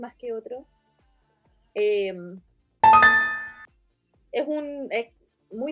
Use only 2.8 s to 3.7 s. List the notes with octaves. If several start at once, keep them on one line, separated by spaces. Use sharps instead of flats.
A5
D#6
A6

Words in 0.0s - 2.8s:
más que otros. Eh,